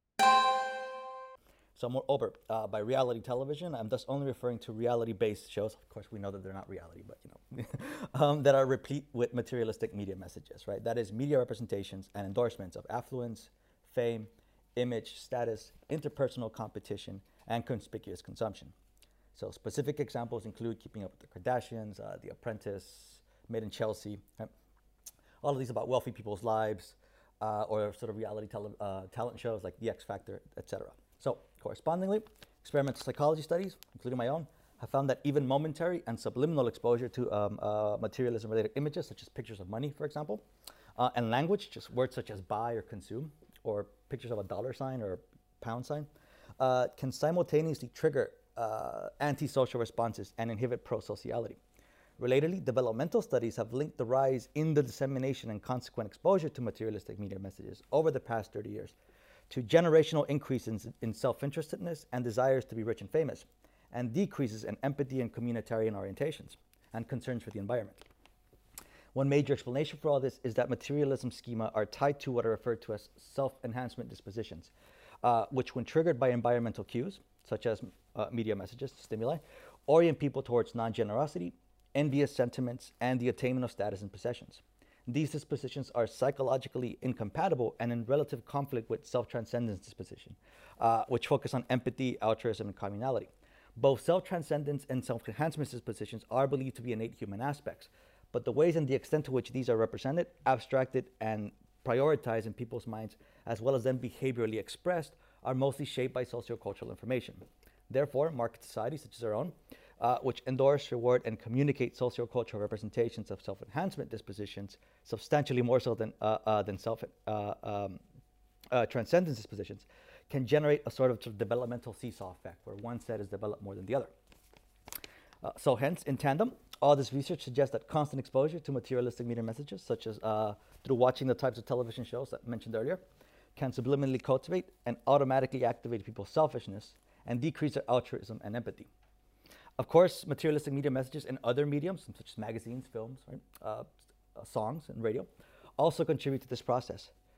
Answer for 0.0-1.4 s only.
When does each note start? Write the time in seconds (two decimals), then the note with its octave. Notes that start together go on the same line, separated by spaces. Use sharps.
0.19 C5 G5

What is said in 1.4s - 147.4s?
So, moreover, uh, by reality television, I'm thus only referring to reality based shows. Of course, we know that they're not reality, but you know, um, that are replete with materialistic media messages, right? That is, media representations and endorsements of affluence, fame, image, status, interpersonal competition, and conspicuous consumption. So, specific examples include Keeping Up with the Kardashians, uh, The Apprentice, made in Chelsea. Right? All of these about wealthy people's lives uh, or sort of reality tele- uh, talent shows like The X Factor, etc. So, correspondingly, experimental psychology studies, including my own, have found that even momentary and subliminal exposure to um, uh, materialism related images, such as pictures of money, for example, uh, and language, just words such as buy or consume, or pictures of a dollar sign or pound sign, uh, can simultaneously trigger uh, antisocial responses and inhibit prosociality. Relatedly, developmental studies have linked the rise in the dissemination and consequent exposure to materialistic media messages over the past 30 years to generational increases in self interestedness and desires to be rich and famous, and decreases in empathy and communitarian orientations and concerns for the environment. One major explanation for all this is that materialism schema are tied to what are referred to as self enhancement dispositions, uh, which, when triggered by environmental cues, such as uh, media messages, stimuli, orient people towards non generosity, envious sentiments, and the attainment of status and possessions. These dispositions are psychologically incompatible and in relative conflict with self transcendence disposition, uh, which focus on empathy, altruism, and communality. Both self transcendence and self enhancement dispositions are believed to be innate human aspects, but the ways and the extent to which these are represented, abstracted, and prioritized in people's minds, as well as then behaviorally expressed, are mostly shaped by sociocultural information. Therefore, market societies such as our own, uh, which endorse, reward, and communicate sociocultural representations of self enhancement dispositions, substantially more so than, uh, uh, than self uh, um, uh, transcendence dispositions, can generate a sort of, sort of, developmental seesaw effect where one set is developed more than the other. Uh, so, hence, in tandem, all this research suggests that constant exposure to materialistic media messages, such as through watching the types of television shows that I mentioned earlier, can subliminally cultivate and automatically activate people's selfishness and decrease their altruism and empathy. Of course, materialistic media messages and other mediums, such as magazines, films, right, uh, uh, songs, and radio, also contribute to this process.